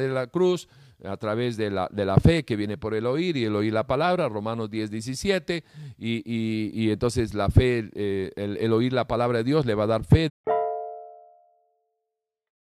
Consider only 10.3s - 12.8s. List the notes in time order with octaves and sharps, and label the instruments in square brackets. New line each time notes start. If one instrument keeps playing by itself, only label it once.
[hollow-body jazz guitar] A4 D#5 F5 B5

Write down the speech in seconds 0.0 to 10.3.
de la cruz, a través de la, de la fe que viene por el oír y el oír la palabra, Romanos 10, 17, y, entonces la fe, eh, el, oír la palabra de Dios le va a dar fe